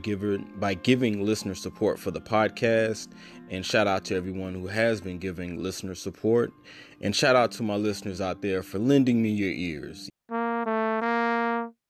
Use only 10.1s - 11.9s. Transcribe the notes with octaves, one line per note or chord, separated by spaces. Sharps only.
A#3
A3
A#3